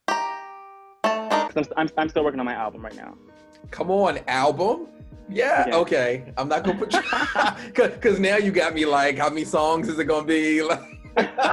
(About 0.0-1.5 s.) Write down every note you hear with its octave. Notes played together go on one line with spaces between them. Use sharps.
G4 A#5
A3 A5
G#3 D4 D#4 A#4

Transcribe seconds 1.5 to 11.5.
I'm, I'm, I'm still working on my album right now. Come on, album. Yeah, yeah. okay. I'm not gonna put because now you got me like, how many songs is it gonna be?